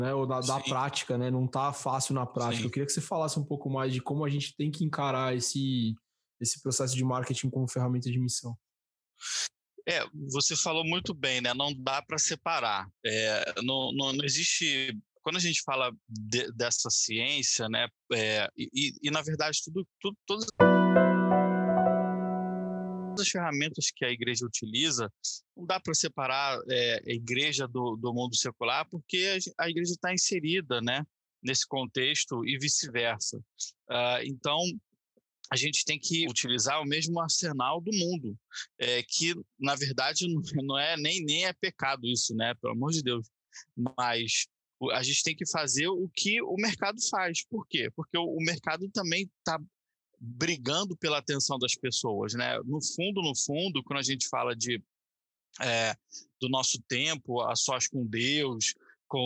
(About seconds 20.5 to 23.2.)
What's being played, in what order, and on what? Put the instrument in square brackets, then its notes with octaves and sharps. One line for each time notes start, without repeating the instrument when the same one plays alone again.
[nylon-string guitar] F#3 B3 E4 [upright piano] B4 D5
[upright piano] C5 E5
D5 F#5
E5
F#5
C5 E5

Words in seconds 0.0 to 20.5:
né? Ou da, da prática, né? Não tá fácil na prática. Sim. Eu queria que você falasse um pouco mais de como a gente tem que encarar esse, esse processo de marketing como ferramenta de missão. É, você falou muito bem, né? Não dá para separar. É, não, não, não, existe. Quando a gente fala de, dessa ciência, né? É, e, e, na verdade, tudo, tudo, todas